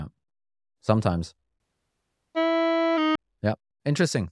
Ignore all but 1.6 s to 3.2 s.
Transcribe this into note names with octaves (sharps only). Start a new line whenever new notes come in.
E4
D#4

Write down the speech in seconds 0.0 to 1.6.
Yeah. Sometimes,